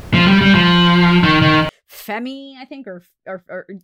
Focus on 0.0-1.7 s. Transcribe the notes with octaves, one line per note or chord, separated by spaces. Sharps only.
F3
G3
G3
F3
D#3
D#3